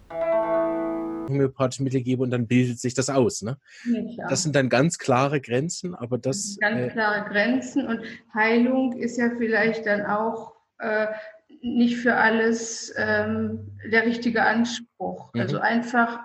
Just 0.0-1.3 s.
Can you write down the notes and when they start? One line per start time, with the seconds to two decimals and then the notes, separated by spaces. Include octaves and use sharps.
0.10 E3
0.21 E4
0.32 A3
0.43 E3
0.54 B3